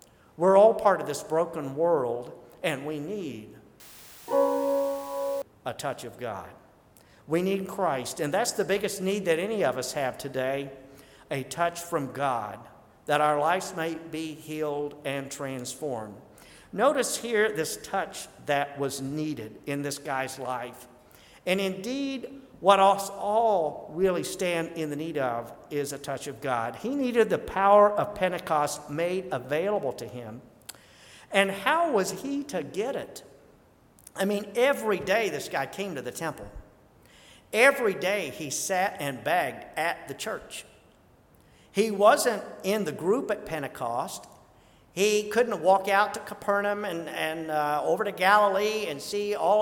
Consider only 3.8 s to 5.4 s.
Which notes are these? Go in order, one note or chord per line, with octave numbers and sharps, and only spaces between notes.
C#4 B4 A5 A#5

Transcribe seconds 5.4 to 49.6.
a touch of God. We need Christ, and that's the biggest need that any of us have today a touch from God, that our lives may be healed and transformed. Notice here this touch that was needed in this guy's life. And indeed, what us all really stand in the need of is a touch of God. He needed the power of Pentecost made available to him. And how was he to get it? I mean, every day this guy came to the temple. Every day he sat and begged at the church. He wasn't in the group at Pentecost. He couldn't walk out to Capernaum and, and uh, over to Galilee and see all